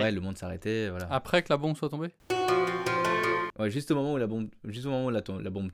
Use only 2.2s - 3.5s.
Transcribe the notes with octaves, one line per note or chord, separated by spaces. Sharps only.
F#4
F3
C4
F3
A3
F3